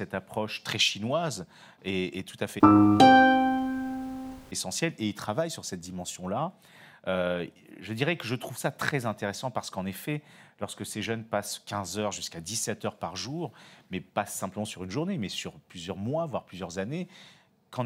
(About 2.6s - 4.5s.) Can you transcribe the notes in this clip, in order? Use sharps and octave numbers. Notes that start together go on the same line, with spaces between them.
G#2 D6 E6
C4 G5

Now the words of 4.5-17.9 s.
essentielle et il travaille sur cette dimension-là. Euh, je dirais que je trouve ça très intéressant parce qu'en effet, lorsque ces jeunes passent 15 heures jusqu'à 17 heures par jour, mais pas simplement sur une journée, mais sur plusieurs mois, voire plusieurs années, qu'en